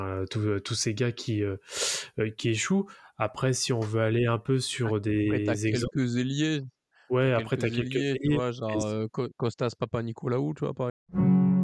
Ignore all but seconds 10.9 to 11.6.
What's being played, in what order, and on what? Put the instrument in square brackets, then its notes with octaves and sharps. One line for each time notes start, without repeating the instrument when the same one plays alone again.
[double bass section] F#2 C#3 F#3